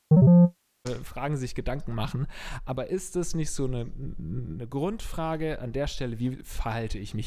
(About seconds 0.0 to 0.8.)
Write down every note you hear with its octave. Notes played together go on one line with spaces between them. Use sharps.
D#3
F#3
C3
F3